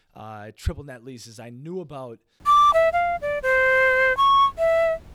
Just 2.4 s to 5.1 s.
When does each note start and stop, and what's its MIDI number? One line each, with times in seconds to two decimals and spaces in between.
2.46 2.71 86
2.74 2.89 76
2.93 3.16 77
3.22 3.39 74
3.43 4.16 72
4.17 4.45 85
4.58 4.92 76